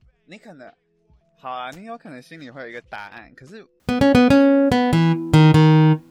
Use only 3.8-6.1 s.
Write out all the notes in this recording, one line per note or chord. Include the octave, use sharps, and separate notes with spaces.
B3
C#4
B3
C#4
B3
E3
D#3
D#3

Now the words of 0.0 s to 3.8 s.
你可能好啊，你有可能心里会有一个答案，可是